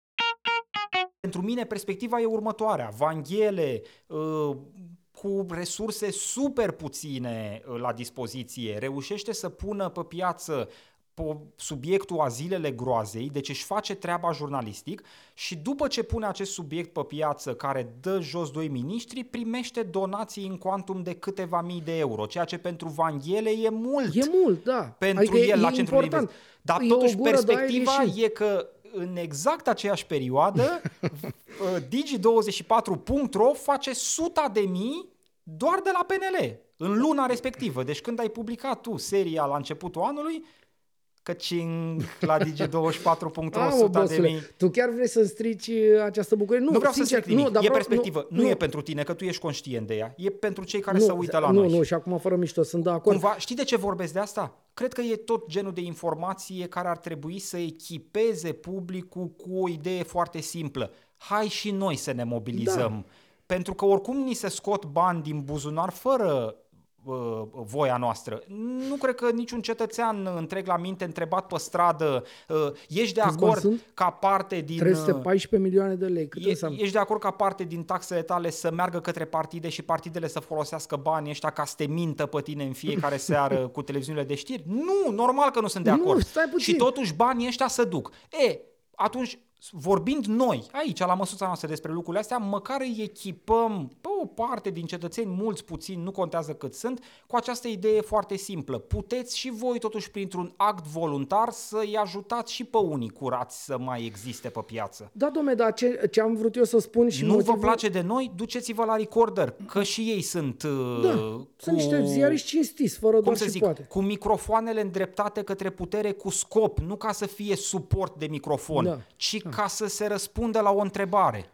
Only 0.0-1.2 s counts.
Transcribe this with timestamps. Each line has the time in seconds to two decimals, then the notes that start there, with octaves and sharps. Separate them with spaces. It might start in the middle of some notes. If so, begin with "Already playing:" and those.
0.20 A#4
0.48 A#4
0.76 G#4
0.94 F#4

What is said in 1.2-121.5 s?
pentru mine, perspectiva e următoarea. Vanghele, uh, cu resurse super puține uh, la dispoziție, reușește să pună pe piață subiectul Azilele Groazei, deci își face treaba jurnalistic și după ce pune acest subiect pe piață care dă jos doi miniștri, primește donații în cuantum de câteva mii de euro, ceea ce pentru Vanghele e mult. E mult, da. Pentru adică el e, la centrul important. Dar e totuși perspectiva e că în exact aceeași perioadă Digi24.ro face suta de mii doar de la PNL, în luna respectivă. Deci când ai publicat tu seria la începutul anului, căcing la Digi24.100 de mii. Tu chiar vrei să strici această bucurie? Nu, nu vreau sincer, să stric nimic. Nu, dar e vreau, perspectivă. Nu, nu, nu, e pentru tine, că tu ești conștient de ea. E pentru cei care nu, se uită la nu, noi. Nu, nu, și acum fără mișto, sunt de acord. Cumva, știi de ce vorbesc de asta? Cred că e tot genul de informație care ar trebui să echipeze publicul cu o idee foarte simplă. Hai și noi să ne mobilizăm. Da. Pentru că oricum ni se scot bani din buzunar fără Uh, voia noastră. Nu cred că niciun cetățean întreg la minte întrebat pe stradă uh, ești de acord ca parte din... 314 uh, milioane de lei. Cât e, ești de acord ca parte din taxele tale să meargă către partide și partidele să folosească banii ăștia ca să te mintă pe tine în fiecare seară cu televiziunile de știri? Nu, normal că nu sunt de acord. Nu, stai puțin. Și totuși banii ăștia să duc. E, atunci vorbind noi, aici, la măsuța noastră despre lucrurile astea, măcar îi echipăm pe o parte din cetățeni, mulți, puțini, nu contează cât sunt, cu această idee foarte simplă. Puteți și voi, totuși, printr-un act voluntar, să-i ajutați și pe unii curați să mai existe pe piață. Da, domne, dar ce, ce am vrut eu să spun și Nu motivul... vă place de noi? Duceți-vă la recorder, că și ei sunt... Uh, da, cu... sunt niște ziariști cinstiți, fără Cum doar să și zic, poate. Cu microfoanele îndreptate către putere cu scop, nu ca să fie suport de microfon, da. ci ca să se răspundă la o întrebare.